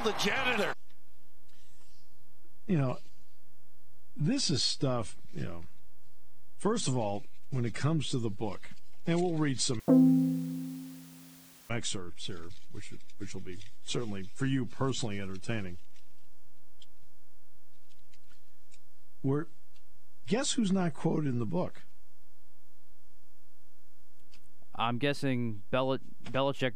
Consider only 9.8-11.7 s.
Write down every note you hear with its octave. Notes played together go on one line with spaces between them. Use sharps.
E3 C4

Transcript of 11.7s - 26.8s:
excerpts here, which which will be certainly for you personally entertaining. Where, guess who's not quoted in the book? I'm guessing Bel- Belichick